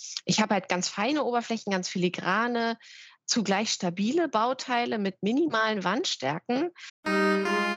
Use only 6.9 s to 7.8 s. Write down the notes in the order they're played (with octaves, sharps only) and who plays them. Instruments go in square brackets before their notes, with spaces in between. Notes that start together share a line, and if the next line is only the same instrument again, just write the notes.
[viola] G3 [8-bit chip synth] D#4
[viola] G#3 [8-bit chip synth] F4